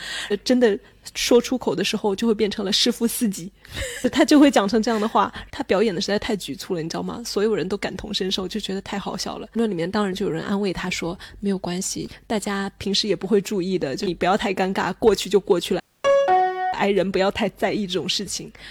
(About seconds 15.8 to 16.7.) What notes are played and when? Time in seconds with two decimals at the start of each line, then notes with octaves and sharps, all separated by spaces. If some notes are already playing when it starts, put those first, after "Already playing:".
16.04 C#5
16.28 F#4